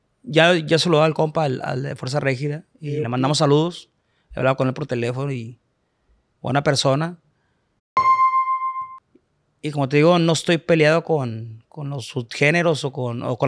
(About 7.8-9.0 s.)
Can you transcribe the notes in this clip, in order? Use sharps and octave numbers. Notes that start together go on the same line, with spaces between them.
C6